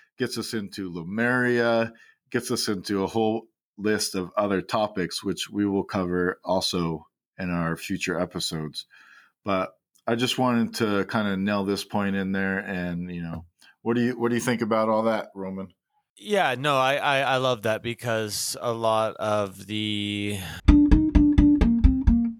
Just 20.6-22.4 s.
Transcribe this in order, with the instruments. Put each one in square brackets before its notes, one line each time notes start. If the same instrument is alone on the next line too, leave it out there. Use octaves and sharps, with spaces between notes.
[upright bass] D4
D#4
D4
D4
A#3
C4
A#3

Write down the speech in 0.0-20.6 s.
gets us into Lemuria, gets us into a whole list of other topics, which we will cover also in our future episodes. But I just wanted to kind of nail this point in there. And, you know, what do you, what do you think about all that, Roman? Yeah, no, I, I, I love that because a lot of the,